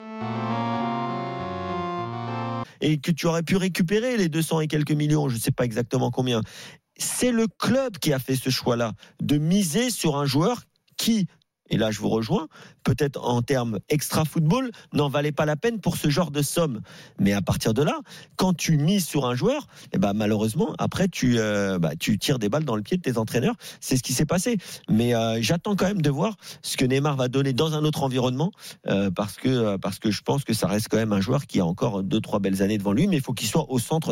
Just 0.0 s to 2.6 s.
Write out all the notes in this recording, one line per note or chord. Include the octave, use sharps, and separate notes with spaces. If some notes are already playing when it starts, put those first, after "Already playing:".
Already playing: A3
A#2 F#4
C4
A#3 C#4
C#4
F#4
C3 F4
F#3
F#2
F3
A#2
F#4
C4 A4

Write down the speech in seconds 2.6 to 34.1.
et que tu aurais pu récupérer les 200 et quelques millions, je sais pas exactement combien, c'est le club qui a fait ce choix-là, de miser sur un joueur qui, et là je vous rejoins, peut-être en termes extra-football, n'en valait pas la peine pour ce genre de somme. Mais à partir de là, quand tu mises sur un joueur, eh ben malheureusement, après tu, euh, bah, tu tires des balles dans le pied de tes entraîneurs. C'est ce qui s'est passé. Mais euh, j'attends quand même de voir ce que Neymar va donner dans un autre environnement, euh, parce que parce que je pense que ça reste quand même un joueur qui a encore deux trois belles années devant lui, mais il faut qu'il soit au centre